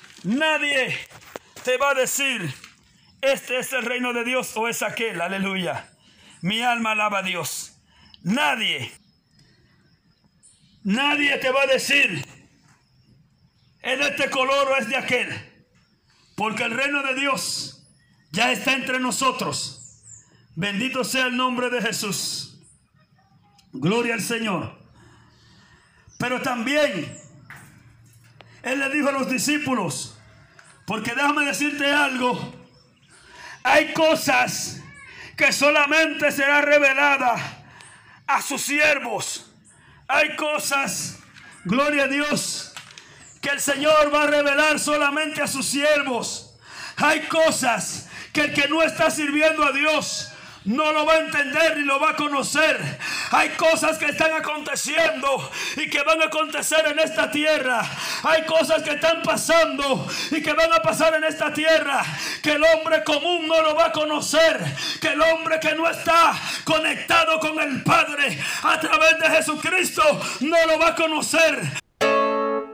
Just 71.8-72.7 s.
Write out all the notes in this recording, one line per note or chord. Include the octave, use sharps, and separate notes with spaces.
A3 C#4 A4 D#5